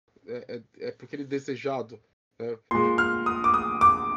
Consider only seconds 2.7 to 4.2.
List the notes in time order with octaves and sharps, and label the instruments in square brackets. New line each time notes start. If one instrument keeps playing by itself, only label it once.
[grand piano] A#2 G#3 C6
F6
D#6
D6
D#6
D6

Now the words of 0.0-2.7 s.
é, é, é porque ele é desejado, né?